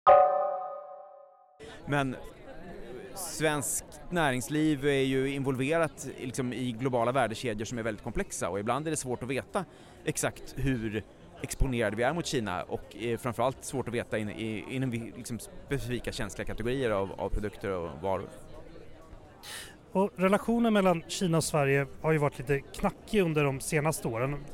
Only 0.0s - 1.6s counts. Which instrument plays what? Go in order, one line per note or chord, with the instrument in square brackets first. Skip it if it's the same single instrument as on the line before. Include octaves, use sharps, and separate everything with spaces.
[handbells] C#5 D5 F#5 G5 C6 D#6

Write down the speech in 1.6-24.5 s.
Men svenskt näringsliv är ju involverat liksom, i globala värdekedjor som är väldigt komplexa och ibland är det svårt att veta exakt hur exponerade vi är mot Kina och är framförallt svårt att veta in, in, inom liksom specifika känsliga kategorier av, av produkter och varor. Och relationen mellan Kina och Sverige har ju varit lite knackig under de senaste åren.